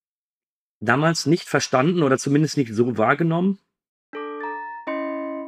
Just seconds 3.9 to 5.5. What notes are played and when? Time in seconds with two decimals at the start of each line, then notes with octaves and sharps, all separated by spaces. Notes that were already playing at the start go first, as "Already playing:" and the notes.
4.13 D4 A4 D6
4.41 A#5 A6
4.87 C#4 E4 D#5 B5 C6 C#7